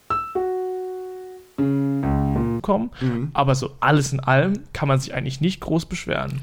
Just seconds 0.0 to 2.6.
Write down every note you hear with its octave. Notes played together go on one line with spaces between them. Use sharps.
E6
F#4
C#3
C#2
A#2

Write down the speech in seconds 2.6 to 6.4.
kommen. Aber so alles in allem kann man sich eigentlich nicht groß beschweren.